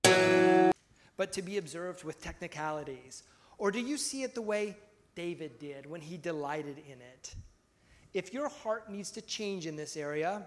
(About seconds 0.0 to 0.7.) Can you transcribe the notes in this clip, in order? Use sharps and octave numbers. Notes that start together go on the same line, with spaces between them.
E3 F#3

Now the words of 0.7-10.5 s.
but to be observed with technicalities? Or do you see it the way David did when he delighted in it? If your heart needs to change in this area,